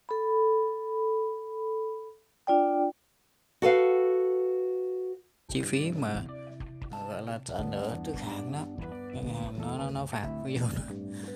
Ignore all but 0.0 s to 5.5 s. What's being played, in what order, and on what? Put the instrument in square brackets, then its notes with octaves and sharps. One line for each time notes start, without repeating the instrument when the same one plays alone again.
[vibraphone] A4 B5
D4 F4 D5 G5
[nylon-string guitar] F#4 A4 B4 F5